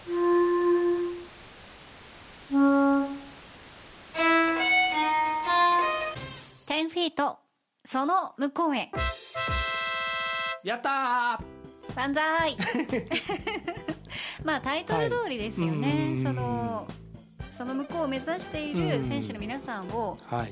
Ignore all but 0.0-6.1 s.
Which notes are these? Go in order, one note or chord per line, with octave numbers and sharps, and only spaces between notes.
F4
C#4
E4
F#5
D#4
F4
D#5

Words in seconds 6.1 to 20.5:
10フィート その向こうへ。やった万歳まあタイトル通りですよね、はい。うん。そのその向こうを目指している選手の皆さんを、ーはい。